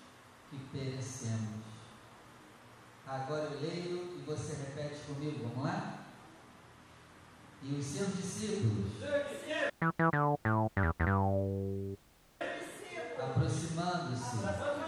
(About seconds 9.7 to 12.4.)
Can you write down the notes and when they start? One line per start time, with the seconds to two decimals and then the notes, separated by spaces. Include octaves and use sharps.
9.82 E3
9.99 E3
10.13 D3
10.45 A2
10.77 G2
10.83 E2
11.00 E2
11.07 G2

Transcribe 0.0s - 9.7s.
que perecemos. Agora eu leio e você repete comigo, vamos lá? E os seus discípulos,